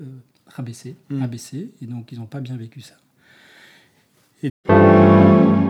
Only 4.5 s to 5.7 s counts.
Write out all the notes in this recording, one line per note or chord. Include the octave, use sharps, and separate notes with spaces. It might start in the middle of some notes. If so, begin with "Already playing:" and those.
G2 E3 F3 G3 A3 C#4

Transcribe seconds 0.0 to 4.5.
rabaissé, Mm. abaissé et donc ils n'ont pas bien vécu ça et